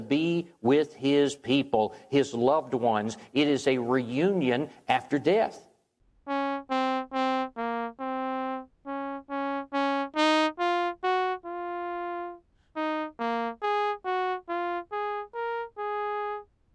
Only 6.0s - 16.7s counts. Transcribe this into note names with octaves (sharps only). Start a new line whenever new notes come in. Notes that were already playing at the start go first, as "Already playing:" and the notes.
C#4
C4
C4
A#3
C4
C#4
C#4
C#4
D#4
F4
F#4
F4
D#4
A#3
G#4
F#4
F4
G#4
A#4
G#4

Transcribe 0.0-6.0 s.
be with his people, his loved ones. It is a reunion after death.